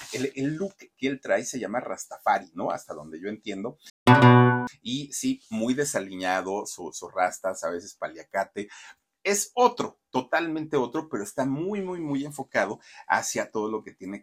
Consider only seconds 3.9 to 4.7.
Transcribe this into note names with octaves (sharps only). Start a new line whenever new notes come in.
B2
C#3
B2